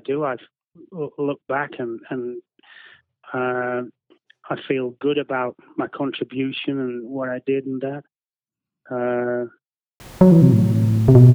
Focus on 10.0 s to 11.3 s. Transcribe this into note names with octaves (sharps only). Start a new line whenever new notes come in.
F#3
E3
C3
A2
C3
B2